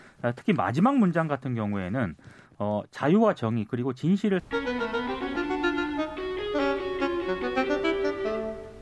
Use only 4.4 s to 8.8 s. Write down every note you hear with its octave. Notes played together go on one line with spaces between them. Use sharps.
C#4 A#4
B3 B4
A3 A#4
B3 A#4
C4 G4
C#4 F#4
D4 F4
F#4
F4
F4
D#4
F#4
G#4
D4
C#4 G4
F#4
C#4 F4
F#4
F#3
B3 F#4
C4
G4
D4
E4
D4
A3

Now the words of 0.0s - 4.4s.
아, 특히 마지막 문장 같은 경우에는 어, 자유와 정의 그리고 진실을